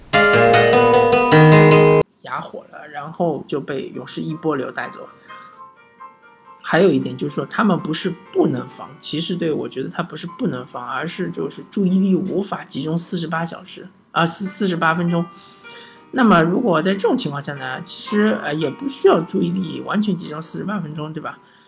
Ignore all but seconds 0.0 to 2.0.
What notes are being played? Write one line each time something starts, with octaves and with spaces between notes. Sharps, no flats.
G#3 D5 F5
A#2
A#2 D#5 F#5
B3
B3
B3
D#3
G#3
G#3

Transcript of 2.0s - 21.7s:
哑火了，然后就被勇士一波流带走。还有一点就是说，他们不是不能防骑士队，我觉得他不是不能防，而是就是注意力无法集中四十八小时啊四四十八分钟。那么如果在这种情况下呢，其实呃也不需要注意力完全集中四十八分钟，对吧？